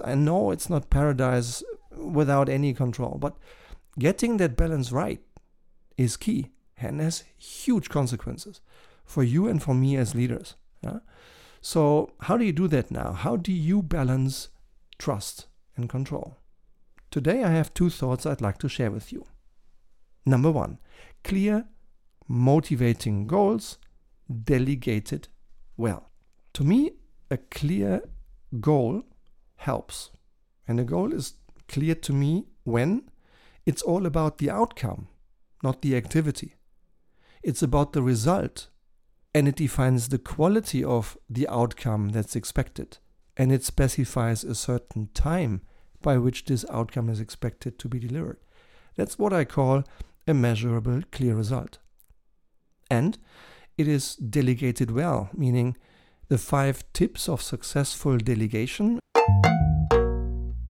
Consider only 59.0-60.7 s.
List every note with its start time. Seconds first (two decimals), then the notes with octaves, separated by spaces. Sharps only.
59.15 A#4 F5 A5
59.28 G2
59.44 E3 A3 F5 F#5
59.59 A#1 E2 D#3
59.91 A#1 F#3 A#3